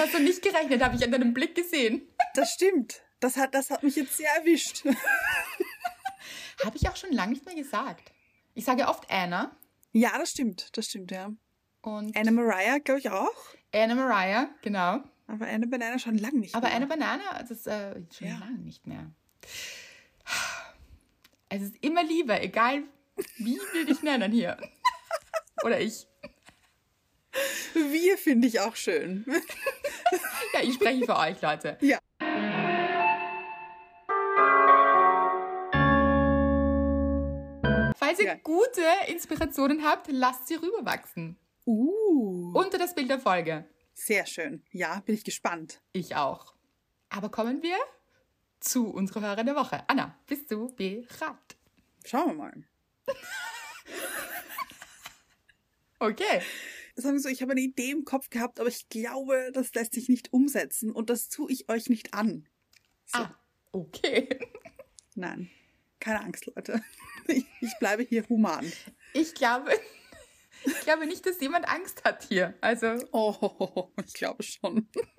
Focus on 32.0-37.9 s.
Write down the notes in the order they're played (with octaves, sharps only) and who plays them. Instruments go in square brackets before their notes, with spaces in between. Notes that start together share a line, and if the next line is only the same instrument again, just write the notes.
[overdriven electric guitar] D#4 F4
G#3
E3 F#4
F4 F#4
F#4 F5
A5
[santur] G4 A4
G#3 A3 C#4 G4
D#5 F5 G5 C#6
F#3
[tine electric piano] D2 C#4 C#5 A6
C#2 A3 B4 G6